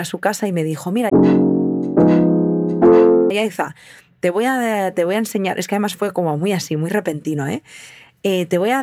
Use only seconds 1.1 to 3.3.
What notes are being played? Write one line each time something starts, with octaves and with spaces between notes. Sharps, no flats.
C#3 F#3 A#3 D#4 G#4
F3 G#3 B3 D#4 G#4
A3 C4 F4 A4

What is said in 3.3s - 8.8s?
Yaiza, te voy a, te voy a enseñar, es que además fue como muy así, muy repentino, ¿eh? eh te voy a